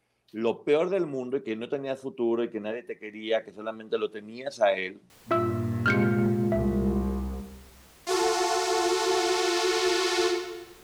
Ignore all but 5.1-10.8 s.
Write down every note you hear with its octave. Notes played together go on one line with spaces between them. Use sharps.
G2 A#2 F4 E5 E6
C3 G#3 F4 F6 G6 C#7
C2 E5
F4 F#4 A4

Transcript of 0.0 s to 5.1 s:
lo peor del mundo y que no tenías futuro y que nadie te quería, que solamente lo tenías a él,